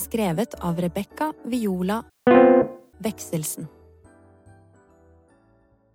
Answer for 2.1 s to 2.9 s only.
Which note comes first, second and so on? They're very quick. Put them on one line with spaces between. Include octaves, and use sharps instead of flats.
B3 F4 C4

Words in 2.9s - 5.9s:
Vekselsen.